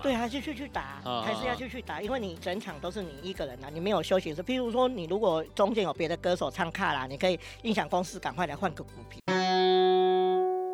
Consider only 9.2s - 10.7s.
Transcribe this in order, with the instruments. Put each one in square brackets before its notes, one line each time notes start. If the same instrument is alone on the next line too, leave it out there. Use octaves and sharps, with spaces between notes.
[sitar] F#3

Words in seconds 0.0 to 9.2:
对，还是继续打，还是要继续打，因为你整场都是你一个人啊，你没有休息室。譬如说，你如果中间有别的歌手唱卡啦，你可以音响公司赶快来换个鼓皮。